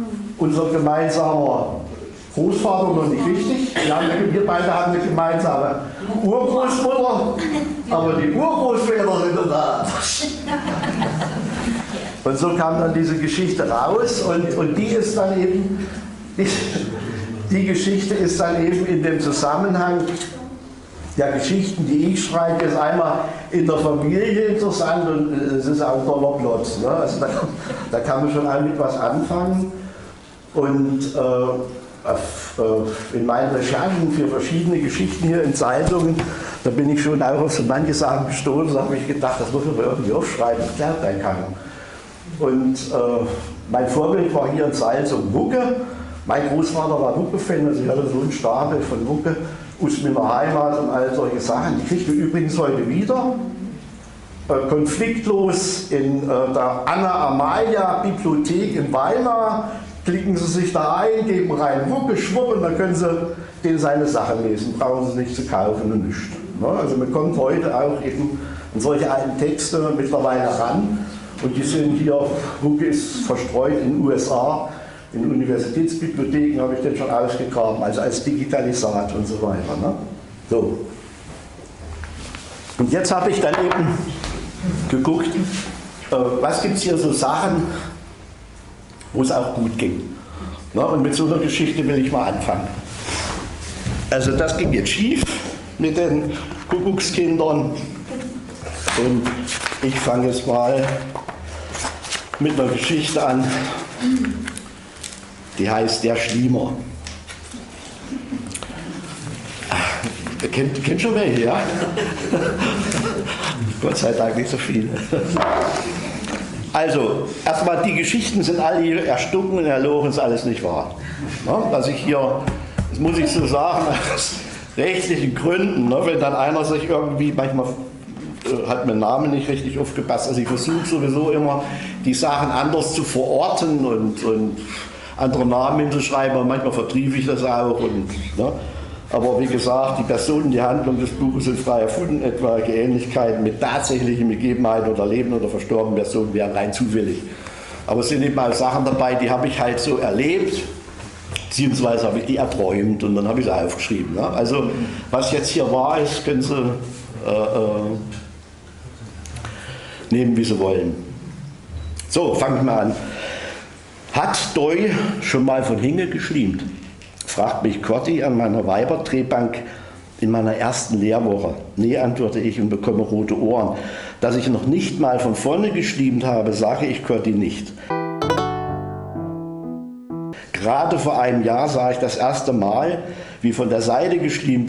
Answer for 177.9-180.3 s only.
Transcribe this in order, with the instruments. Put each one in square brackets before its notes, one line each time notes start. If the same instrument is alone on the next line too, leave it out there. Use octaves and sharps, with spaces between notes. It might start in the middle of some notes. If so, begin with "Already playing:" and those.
Already playing: [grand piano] E3 [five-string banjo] G4 B4
[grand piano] G1 [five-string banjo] A4
[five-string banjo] B4
F#4 A4
[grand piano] G1
E3
B3
E3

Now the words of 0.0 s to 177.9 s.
unser gemeinsamer Großvater noch nicht richtig, wir, wir beide haben eine gemeinsame Urgroßmutter, aber die Urgroßväter sind da. Und so kam dann diese Geschichte raus und, und die ist dann eben, die, die Geschichte ist dann eben in dem Zusammenhang der Geschichten, die ich schreibe, ist einmal in der Familie interessant und es ist auch toller Plot. Ne? Also da, da, kann man schon mit was anfangen. Und äh, äh, in meinen Recherchen für verschiedene Geschichten hier in Zeitungen, da bin ich schon auch auf so manche Sachen gestoßen, da habe ich gedacht, das muss man irgendwie aufschreiben, das bleibt dann keiner. Und äh, mein Vorbild war hier in Salzung Wucke. Mein Großvater war Wucke-Fan, also ich hatte so einen Stapel von Wucke aus meiner Heimat und all solche Sachen. Die kriegt ihr übrigens heute wieder. Äh, konfliktlos in äh, der Anna Amalia Bibliothek in Weimar. Klicken Sie sich da ein, geben rein Wucke, Schwupp und dann können Sie den seine Sachen lesen. Brauchen Sie nicht zu kaufen und nichts. Ne? Also man kommt heute auch eben an solche alten Texte mittlerweile ran. Und die sind hier, Wucke ist verstreut in den USA, in Universitätsbibliotheken habe ich den schon ausgegraben, also als Digitalisat und so weiter. Ne? So. Und jetzt habe ich dann eben geguckt, äh, was gibt es hier so Sachen, wo es auch gut ging. Ne? Und mit so einer Geschichte will ich mal anfangen. Also das ging jetzt schief mit den Kuckuckskindern. Und ich fange jetzt mal mit einer Geschichte an, die heißt Der Schliemer. Kennt, kennt schon welche, ja? Gott sei Dank nicht so viele. Also, erstmal, die Geschichten sind alle hier erstunken und erlogen, ist alles nicht wahr. Ja, dass ich hier, das muss ich so sagen, aus rechtlichen Gründen, ne, wenn dann einer sich irgendwie, manchmal äh, hat mein Name nicht richtig aufgepasst, also ich versuche sowieso immer, die Sachen anders zu verorten und, und andere Namen hinzuschreiben, und manchmal vertriebe ich das auch. Und, ne? Aber wie gesagt, die Personen, die Handlung des Buches sind frei erfunden, etwaige Ähnlichkeiten mit tatsächlichen Begebenheiten oder Leben oder verstorbenen Personen wären rein zufällig. Aber es sind eben auch Sachen dabei, die habe ich halt so erlebt, beziehungsweise habe ich die erträumt und dann habe ich sie aufgeschrieben. Ne? Also was jetzt hier wahr ist, können Sie äh, äh, nehmen, wie Sie wollen. So, fangen wir mal an. Hat Doi schon mal von Hinge geschliemt? fragt mich Corti an meiner Weiberdrehbank in meiner ersten Lehrwoche. Nee, antworte ich und bekomme rote Ohren. Dass ich noch nicht mal von vorne geschliemt habe, sage ich Corti nicht.